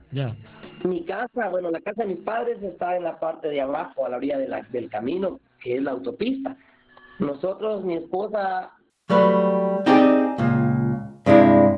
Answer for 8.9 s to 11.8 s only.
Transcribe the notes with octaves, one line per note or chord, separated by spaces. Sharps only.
F#3 G3 A3 B4
C4 D#4 G4 G#4 D5
C#2 A#2
G2 C3 G#3 D4 E4